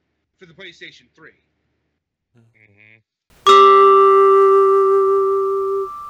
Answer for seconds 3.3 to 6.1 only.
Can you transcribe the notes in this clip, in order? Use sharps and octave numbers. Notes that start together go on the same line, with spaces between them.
G4 D6 E6